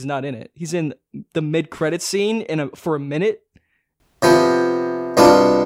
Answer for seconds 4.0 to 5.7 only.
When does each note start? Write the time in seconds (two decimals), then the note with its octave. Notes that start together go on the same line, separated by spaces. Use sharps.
4.22 C3 F3 B3
5.17 C2 B2 B3 D4 F4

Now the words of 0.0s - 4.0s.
not in it. He's in the mid credit scene in a, for a minute,